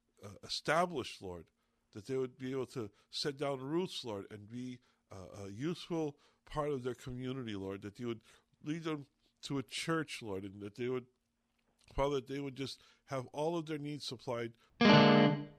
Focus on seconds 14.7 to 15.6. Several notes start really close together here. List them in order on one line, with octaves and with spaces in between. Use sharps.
A#3 G#3 D4 D3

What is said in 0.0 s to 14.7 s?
uh, established, Lord, that they would be able to set down roots, Lord, and be uh, a useful part of their community, Lord, that you would lead them to a church, Lord, and that they would, Father, that they would just have all of their needs supplied